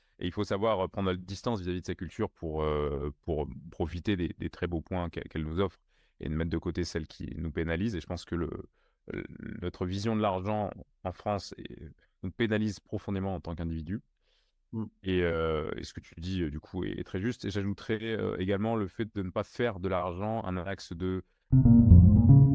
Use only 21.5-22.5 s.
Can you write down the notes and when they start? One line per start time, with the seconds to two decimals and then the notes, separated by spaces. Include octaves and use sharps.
21.52 C3
21.65 A#2
21.78 G#2
21.90 F2
22.03 G#2
22.16 A#2
22.29 C#3